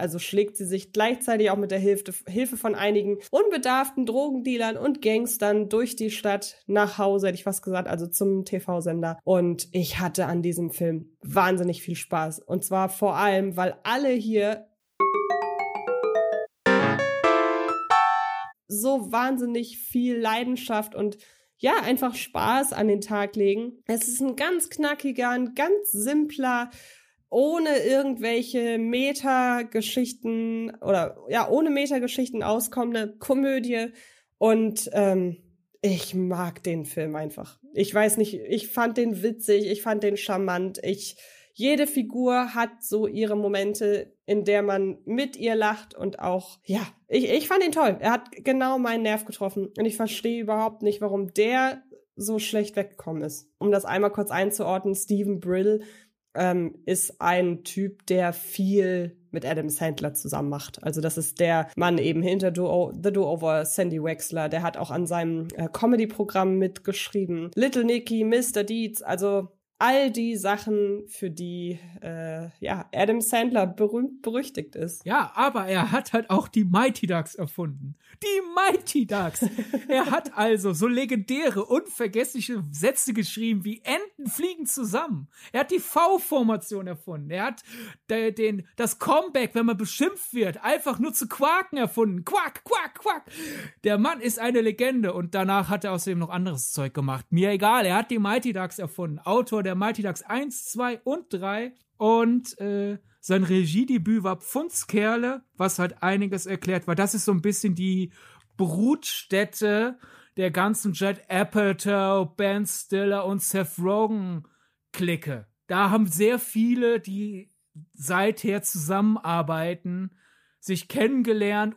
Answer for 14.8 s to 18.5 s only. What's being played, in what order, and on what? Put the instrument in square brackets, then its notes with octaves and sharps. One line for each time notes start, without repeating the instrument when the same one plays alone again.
[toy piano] G4
G#4
F5
A5
G5
G#5
B4
A4
E5
D#5
[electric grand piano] G3 C4 A#4 A6
A2 C#3 C#4
C#5
E4 F4 A4 C5 E5 D6
E6
F#5 G5 A5 C#6 E6 A6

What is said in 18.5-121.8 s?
so wahnsinnig viel Leidenschaft und ja, einfach Spaß an den Tag legen. Es ist ein ganz knackiger, ein ganz simpler, ohne irgendwelche Metageschichten oder ja, ohne Metageschichten auskommende Komödie. Und ähm, ich mag den Film einfach. Ich weiß nicht, ich fand den witzig, ich fand den charmant. Ich jede Figur hat so ihre Momente, in der man mit ihr lacht und auch, ja, ich, ich fand ihn toll. Er hat genau meinen Nerv getroffen und ich verstehe überhaupt nicht, warum der so schlecht weggekommen ist. Um das einmal kurz einzuordnen, Stephen Brill ähm, ist ein Typ, der viel mit Adam Sandler zusammen macht. Also das ist der Mann eben hinter Do The Do-Over, Sandy Wexler. Der hat auch an seinem äh, Comedy-Programm mitgeschrieben. Little Nicky, Mr. Deeds, also all die Sachen, für die äh, ja Adam Sandler berühmt berüchtigt ist. Ja, aber er hat halt auch die Mighty Ducks erfunden. Die Mighty Ducks. er hat also so legendäre, unvergessliche Sätze geschrieben wie Enten fliegen zusammen. Er hat die V-Formation erfunden. Er hat de, den das Comeback, wenn man beschimpft wird, einfach nur zu quaken erfunden. Quack, quack, quack. Der Mann ist eine Legende und danach hat er außerdem noch anderes Zeug gemacht. Mir egal, er hat die Mighty Ducks erfunden. Autor der Mighty Ducks 1, 2 und 3 und äh, sein Regiedebüt war Pfundskerle, was halt einiges erklärt, weil das ist so ein bisschen die Brutstätte der ganzen Judd Apatow, Ben Stiller und Seth Rogen Clique. Da haben sehr viele, die seither zusammenarbeiten, sich kennengelernt